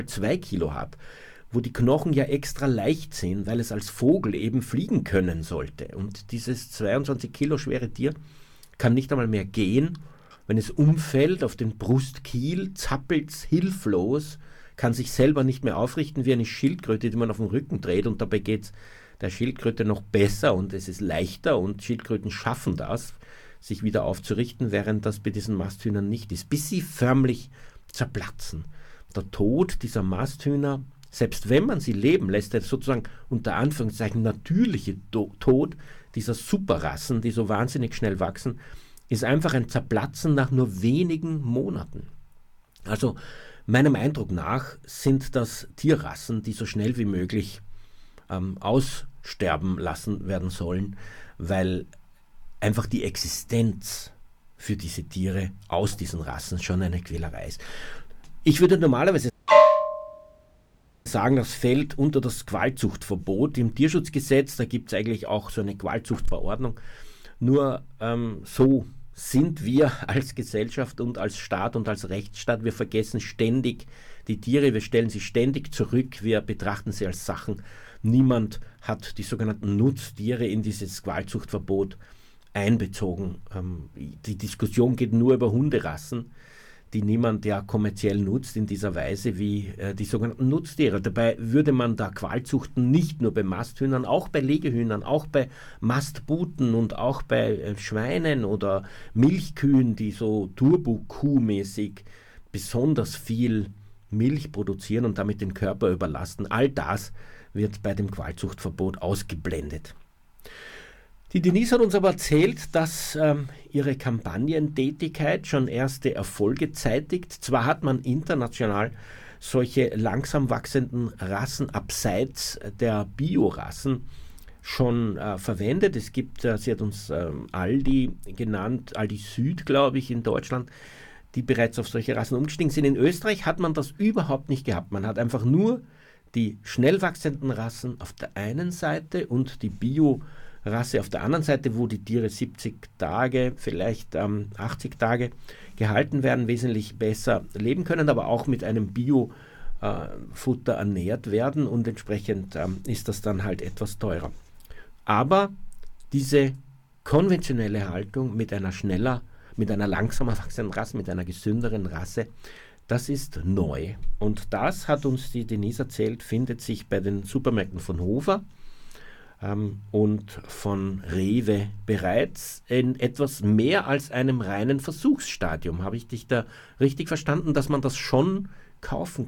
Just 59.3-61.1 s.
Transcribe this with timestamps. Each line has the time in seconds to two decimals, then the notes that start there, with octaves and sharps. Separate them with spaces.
59.48 D5 D#5 A5 C6 C#6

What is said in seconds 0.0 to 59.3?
zwei Kilo hat wo die Knochen ja extra leicht sind, weil es als Vogel eben fliegen können sollte. Und dieses 22 Kilo schwere Tier kann nicht einmal mehr gehen. Wenn es umfällt auf den Brustkiel, zappelt es hilflos, kann sich selber nicht mehr aufrichten wie eine Schildkröte, die man auf dem Rücken dreht und dabei geht es der Schildkröte noch besser und es ist leichter und Schildkröten schaffen das, sich wieder aufzurichten, während das bei diesen Masthühnern nicht ist, bis sie förmlich zerplatzen. Der Tod dieser Masthühner selbst wenn man sie leben lässt, der sozusagen unter Anführungszeichen natürliche Tod dieser Superrassen, die so wahnsinnig schnell wachsen, ist einfach ein Zerplatzen nach nur wenigen Monaten. Also meinem Eindruck nach sind das Tierrassen, die so schnell wie möglich ähm, aussterben lassen werden sollen, weil einfach die Existenz für diese Tiere aus diesen Rassen schon eine Quälerei ist. Ich würde normalerweise